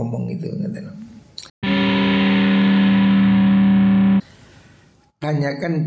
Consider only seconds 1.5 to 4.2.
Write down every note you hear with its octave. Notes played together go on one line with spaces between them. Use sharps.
G3 C#4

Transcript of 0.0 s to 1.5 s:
omong itu